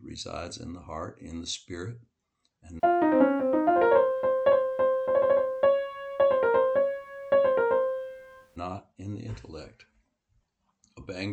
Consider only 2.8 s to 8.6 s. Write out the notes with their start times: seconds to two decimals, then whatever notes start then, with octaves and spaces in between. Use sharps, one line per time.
2.83 F4
3.02 D#4
3.12 C4
3.20 C#4
3.40 C4
3.53 D#4
3.67 F4
3.76 C5
3.81 A#4
3.91 C#5
3.95 C5
4.23 C5
4.46 C#5
4.51 C5
4.79 C5
5.08 C5
5.15 C#5
5.22 C5
5.30 C#5
5.37 C5
5.63 C#5
6.20 C#5
6.31 C5
6.43 A#4
6.54 C5
6.75 C#5
7.32 C#5
7.44 C5
7.57 A#4
7.71 C5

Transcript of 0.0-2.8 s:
resides in the heart, in the spirit, and